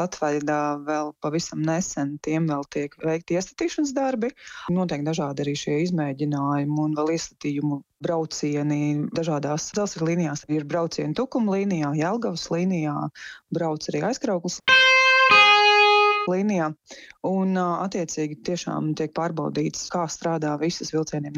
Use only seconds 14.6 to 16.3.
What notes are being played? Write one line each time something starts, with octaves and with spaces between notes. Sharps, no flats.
C5
G#4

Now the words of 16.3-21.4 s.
līnijā. Un, attiecīgi, tiešām tiek pārbaudīts, kā strādā visas vilcieniem